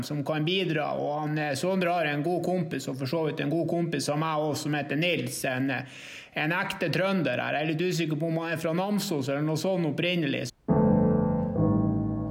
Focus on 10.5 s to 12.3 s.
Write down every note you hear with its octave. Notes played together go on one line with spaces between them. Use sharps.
G1 F2 D3 A3
A1 G2 D#3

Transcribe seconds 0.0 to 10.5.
som kan bidra. Og han, eh, Sondre har en god kompis, og for så vidt en god kompis av meg også, som heter Nils. En, en ekte trønder her. Jeg er litt usikker på om han er fra Namsos eller noe sånt opprinnelig.